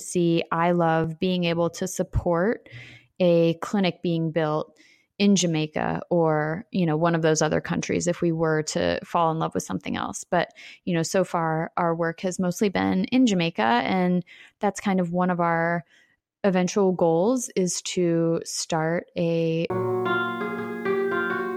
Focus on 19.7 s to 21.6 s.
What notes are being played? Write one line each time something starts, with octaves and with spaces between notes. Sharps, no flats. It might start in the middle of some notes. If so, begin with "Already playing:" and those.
Already playing: A#2 F#3 F#4
F4
G#4
G#4
G4
F4
F#4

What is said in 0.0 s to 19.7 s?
see Eyelove being able to support a clinic being built in Jamaica or, you know, one of those other countries if we were to fall in love with something else. But, you know, so far our work has mostly been in Jamaica and that's kind of one of our eventual goals is to start a